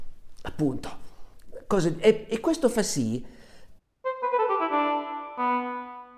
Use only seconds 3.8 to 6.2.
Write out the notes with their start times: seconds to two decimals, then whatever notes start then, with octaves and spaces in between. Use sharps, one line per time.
4.05 C5
4.22 B4
4.32 B4
4.39 A4
4.49 G4
4.61 E4
4.71 D4
5.38 B3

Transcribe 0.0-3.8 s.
appunto, cose... e, e questo fa sì